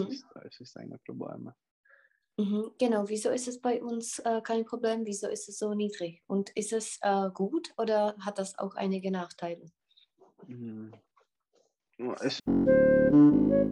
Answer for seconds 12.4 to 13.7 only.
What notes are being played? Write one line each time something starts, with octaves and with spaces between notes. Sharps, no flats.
F#1
D1 C5
D3 D4
G#1
C#5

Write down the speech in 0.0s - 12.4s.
ist, es ist ein Problem. Mhm, genau, wieso ist es bei uns äh, kein Problem? Wieso ist es so niedrig? Und ist es äh, gut oder hat das auch einige Nachteile? Mhm. Es